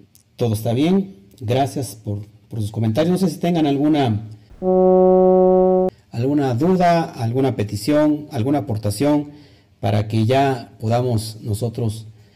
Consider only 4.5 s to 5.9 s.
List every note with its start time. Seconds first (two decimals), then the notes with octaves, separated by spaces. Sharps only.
4.64 F#3